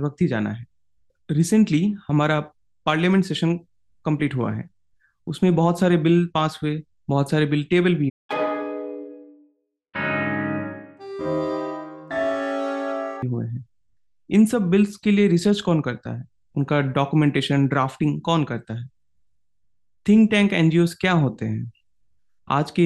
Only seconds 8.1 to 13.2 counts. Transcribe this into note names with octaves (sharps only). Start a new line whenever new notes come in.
D4 G#4 B4 D#5 G#5
G#2 D3 F#3 C#4 D#4
G4
D#3 E4 C5 D#5
C#4 G4 A4 C#5 E5 A6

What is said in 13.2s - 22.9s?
हुए हैं। इन सब बिल्स के लिए रिसर्च कौन करता है? उनका डॉक्यूमेंटेशन ड्राफ्टिंग कौन करता है? थिंक टैंक एनजीओ क्या होते हैं? आज के